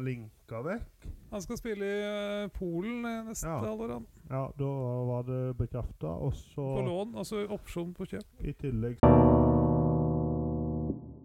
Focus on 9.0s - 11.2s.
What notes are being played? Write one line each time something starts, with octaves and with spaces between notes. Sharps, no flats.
D#2 B2 A#4 D5 E5 A5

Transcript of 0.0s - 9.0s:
linka vekk. Han skal spille i eh, Polen neste Ja. halvår. Ja, da var det bekrefta. Og På lån, altså opsjon på kjøp. i tillegg